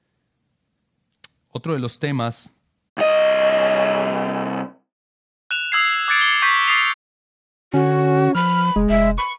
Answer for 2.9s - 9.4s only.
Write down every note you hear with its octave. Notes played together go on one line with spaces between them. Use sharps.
C2 D#5
F#6 E7 F7
D#6 E6 G#6 C7
D6 F#6 G#6 A6 C#7 D7
C#7 G7
C#6 G6 B6
D#6 A6 C7 F7
D3 C#4 F#4
F3 B5 F6
F1 G#3
F1 E5
B5 C#6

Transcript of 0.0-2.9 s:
Otro de los temas